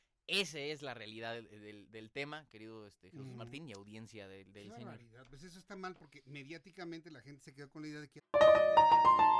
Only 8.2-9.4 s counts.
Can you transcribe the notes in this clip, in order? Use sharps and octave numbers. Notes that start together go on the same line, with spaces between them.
D5
D#5
D5
D#5
A#5
A#5
C6
A5